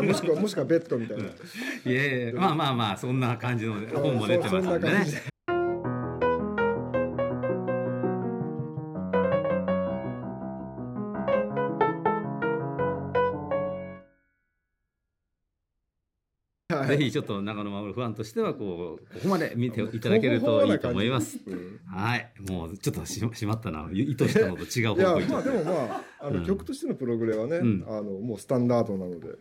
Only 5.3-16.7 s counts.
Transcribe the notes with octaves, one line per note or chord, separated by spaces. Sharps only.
E1 F4
E1
B2
E2
E2 B4
G#3
E1 A#4
B2
E2 C5
B2
C#5
B2
C5
F#3
B2 C5
B2
F#3
A#3
D#3
D#3
D#3
F#2
F#2 B4
C5
D#3 C#5
C#5
F#2 C5
F#2 C#5
C2
B2
C2
C2
C2
B2
G#3
C2
C#5
G#3 C5
C#3
B4
E3
A4
E3
G#3 A4
C#3
E3 A#4
C#3
F#1 B4
F#1
F#1 B4
D3
F#1 C#5